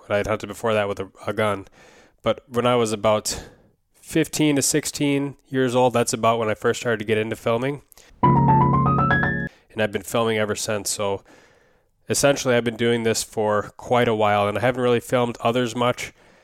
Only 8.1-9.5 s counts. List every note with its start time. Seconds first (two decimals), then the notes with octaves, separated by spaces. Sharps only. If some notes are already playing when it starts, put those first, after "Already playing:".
8.23 C#2 C#3 F3 A#3 C#4 B5
8.36 A#5
8.48 A5
8.61 B5
8.73 C6
8.86 D#6
8.98 E6
9.11 G#6
9.23 A6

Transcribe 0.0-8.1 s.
I had hunted before that with a, a gun. But when I was about 15 to 16 years old, that's about when I first started to get into filming